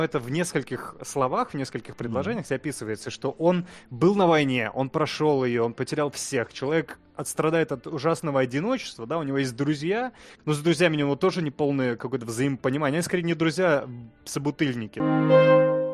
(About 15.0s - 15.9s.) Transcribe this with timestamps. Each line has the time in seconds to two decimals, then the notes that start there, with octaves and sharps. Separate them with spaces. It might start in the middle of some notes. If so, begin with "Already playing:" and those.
Already playing: D#3 C4
15.30 C5